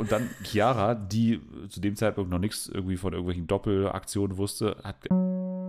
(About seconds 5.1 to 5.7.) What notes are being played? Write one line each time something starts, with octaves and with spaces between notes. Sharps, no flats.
F#3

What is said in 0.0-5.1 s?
Und dann Chiara, die zu dem Zeitpunkt noch nichts irgendwie von irgendwelchen Doppelaktionen wusste, hat